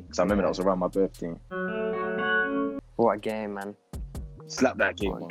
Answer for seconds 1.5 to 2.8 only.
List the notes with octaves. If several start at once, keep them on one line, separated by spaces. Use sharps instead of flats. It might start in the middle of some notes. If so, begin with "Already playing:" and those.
Already playing: F#3
A3
F#3 F#4
A3 C#5 F#5
C#4